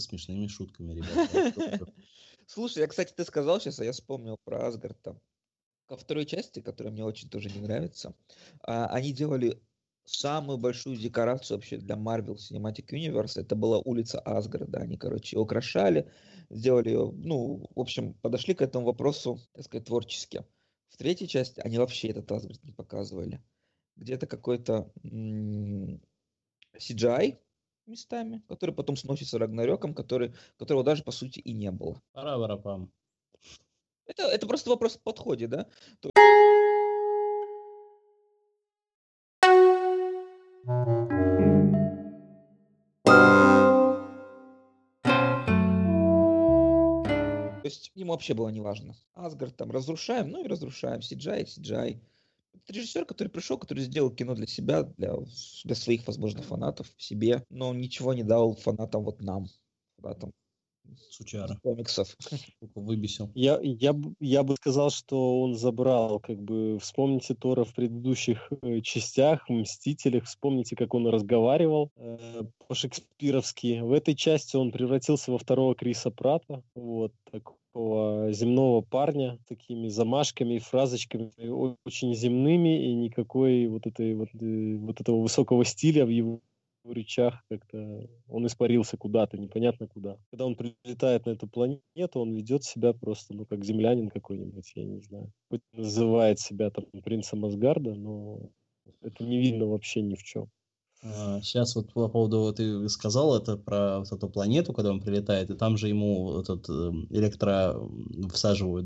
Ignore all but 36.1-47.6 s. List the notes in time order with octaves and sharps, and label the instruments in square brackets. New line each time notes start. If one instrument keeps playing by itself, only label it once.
[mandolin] G#4 A#5
[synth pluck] F#4
[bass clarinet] B2
A#2
[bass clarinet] F#2 [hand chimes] D4 F#4
[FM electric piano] D3 G3 G#3
[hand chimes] E5
[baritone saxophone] G2 [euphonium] B2 [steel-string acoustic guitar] C5 [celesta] G5 D#6 F6
[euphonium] C4
[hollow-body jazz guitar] B2 C#4 C5
[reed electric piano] F#2 F#3 [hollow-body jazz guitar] A3
[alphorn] E4
[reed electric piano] C#2
[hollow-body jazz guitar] G#2 D4